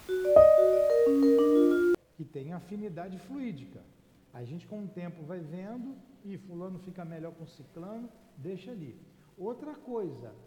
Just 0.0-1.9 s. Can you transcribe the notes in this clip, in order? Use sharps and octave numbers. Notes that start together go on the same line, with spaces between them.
F#4
D5
D5 D#5
F#4
D5
A#4
C#4
A#4
D4
F4
F4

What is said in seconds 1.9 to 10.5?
que tem afinidade fluídica. A gente com o tempo vai vendo e fulano fica melhor com ciclano, deixa ali. Outra coisa,